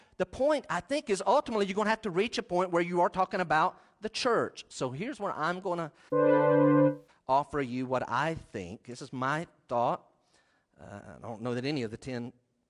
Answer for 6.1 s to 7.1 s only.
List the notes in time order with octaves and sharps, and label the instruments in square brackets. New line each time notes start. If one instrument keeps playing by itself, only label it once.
[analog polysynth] D3 D4 B4 C5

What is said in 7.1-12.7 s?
offer you what I think. This is my thought. Uh, I don't know that any of the 10